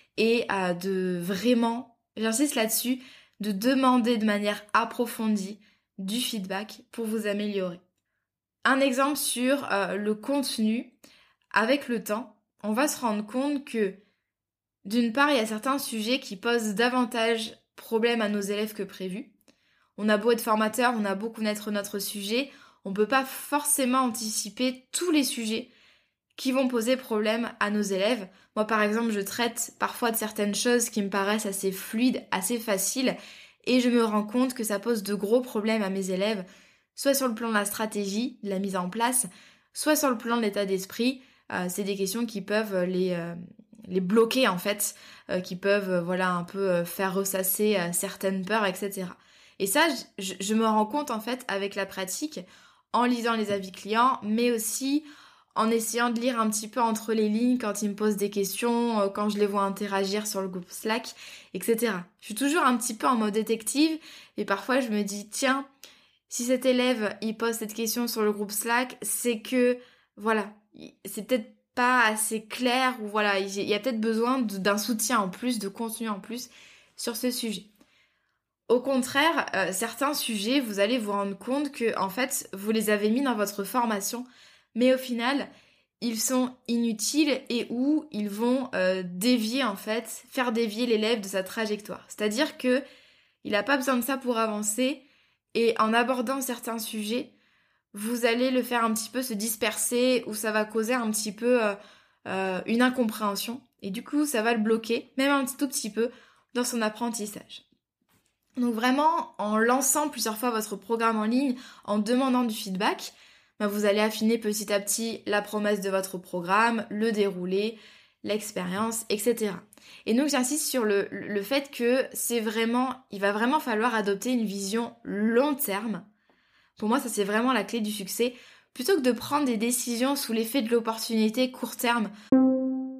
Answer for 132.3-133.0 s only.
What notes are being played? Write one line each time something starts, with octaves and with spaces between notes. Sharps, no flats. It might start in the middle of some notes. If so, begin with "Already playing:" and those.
C4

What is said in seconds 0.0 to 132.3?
et euh, de vraiment, j'insiste là-dessus, de demander de manière approfondie du feedback pour vous améliorer. Un exemple sur euh, le contenu, avec le temps, on va se rendre compte que d'une part, il y a certains sujets qui posent davantage problème à nos élèves que prévu. On a beau être formateur, on a beau connaître notre sujet, on peut pas forcément anticiper tous les sujets qui vont poser problème à nos élèves. Moi, par exemple, je traite parfois de certaines choses qui me paraissent assez fluides, assez faciles, et je me rends compte que ça pose de gros problèmes à mes élèves, soit sur le plan de la stratégie, de la mise en place, soit sur le plan de l'état d'esprit. Euh, c'est des questions qui peuvent les, euh, bloquer en fait, euh, qui peuvent voilà un peu faire ressasser certaines peurs, etc. Et ça, je, me rends compte en fait avec la pratique, en lisant les avis clients, mais aussi en essayant de lire un petit peu entre les lignes quand ils me posent des questions, quand je les vois interagir sur le groupe Slack, etc. Je suis toujours un petit peu en mode détective et parfois je me dis tiens, si cet élève il pose cette question sur le groupe Slack, c'est que voilà, c'est peut-être pas assez clair ou voilà, il y a peut-être besoin d'un soutien en plus, de contenu en plus sur ce sujet. Au contraire, euh, certains sujets, vous allez vous rendre compte que en fait, vous les avez mis dans votre formation, mais au final, ils sont inutiles et où ils vont euh, dévier en fait, faire dévier l'élève de sa trajectoire. C'est-à-dire que il n'a pas besoin de ça pour avancer et en abordant certains sujets, vous allez le faire un petit peu se disperser ou ça va causer un petit peu euh, une incompréhension. Et du coup, ça va le bloquer, même un tout petit peu, dans son apprentissage. Donc vraiment, en lançant plusieurs fois votre programme en ligne, en demandant du feedback, bah, vous allez affiner petit à petit la promesse de votre programme, le déroulé, l'expérience, etc. Et donc j'insiste sur le, le fait que c'est vraiment, il va vraiment falloir adopter une vision long terme. Pour moi, ça c'est vraiment la clé du succès. Plutôt que de prendre des décisions sous l'effet de l'opportunité court terme